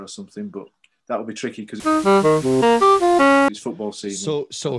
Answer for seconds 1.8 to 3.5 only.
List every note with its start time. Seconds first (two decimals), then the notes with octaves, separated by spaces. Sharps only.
1.86 D#4
2.05 G3
2.24 D#3
2.44 C3
2.62 A#3
2.81 G4
3.01 F4
3.19 C#4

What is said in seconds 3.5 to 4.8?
it's football season. So, so